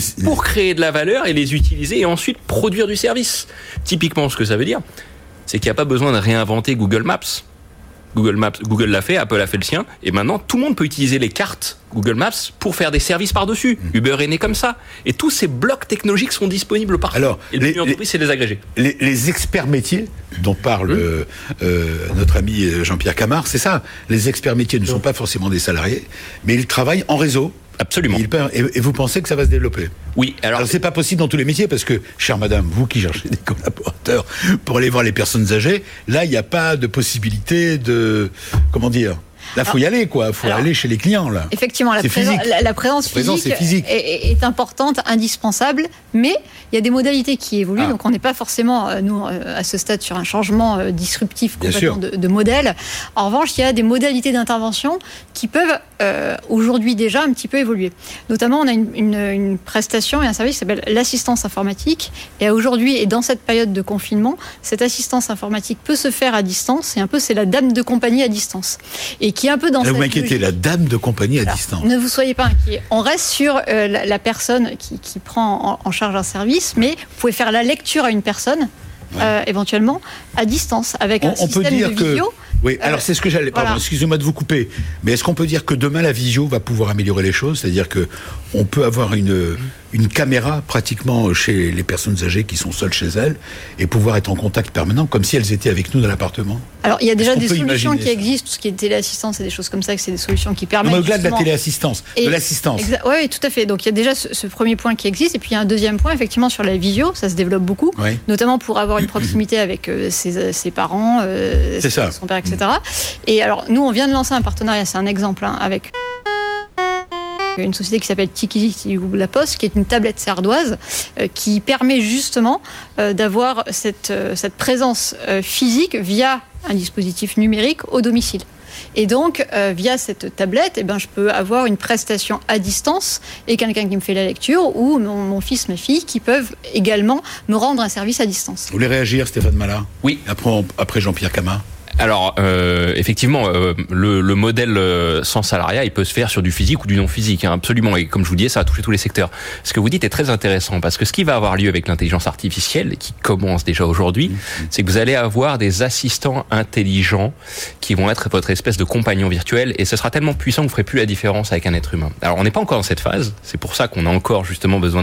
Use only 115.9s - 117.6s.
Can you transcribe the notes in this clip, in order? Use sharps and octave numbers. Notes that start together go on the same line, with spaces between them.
B4
G#4
F#4
F4
G4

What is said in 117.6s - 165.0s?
une société qui s'appelle Tiki ou La Poste, qui est une tablette sardoise euh, qui permet justement euh, d'avoir cette, euh, cette présence euh, physique via un dispositif numérique au domicile. Et donc, via cette tablette, eh ben, je peux avoir une prestation à distance et quelqu'un qui me fait la lecture ou mon, fils, ma fille qui peuvent également me rendre un service à distance. Vous voulez réagir, Stéphane Mala Oui. Après, après Jean-Pierre Camard alors, euh, effectivement, euh, le, le, modèle euh, sans salariat, il peut se faire sur du physique ou du non physique, hein, absolument. Et comme je vous disais, ça va toucher tous les secteurs. Ce que vous dites est très intéressant parce que ce qui va avoir lieu avec l'intelligence artificielle, qui commence déjà aujourd'hui, mmh. c'est que vous allez avoir des assistants intelligents qui vont être votre espèce de compagnon virtuel, et ce sera tellement puissant que vous ferez plus la différence avec un être humain. Alors, on n'est pas encore dans cette phase. C'est pour ça qu'on a encore justement besoin